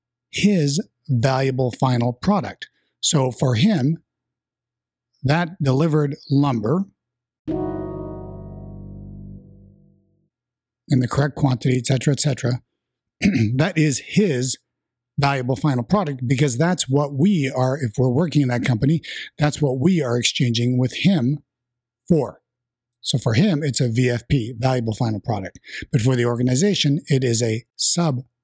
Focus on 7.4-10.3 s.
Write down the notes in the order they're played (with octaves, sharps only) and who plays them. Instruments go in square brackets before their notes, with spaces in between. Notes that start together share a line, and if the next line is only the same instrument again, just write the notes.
[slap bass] G1 E3 [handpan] D#4 E4 F#4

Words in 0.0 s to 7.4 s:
his valuable final product. So for him, that delivered lumber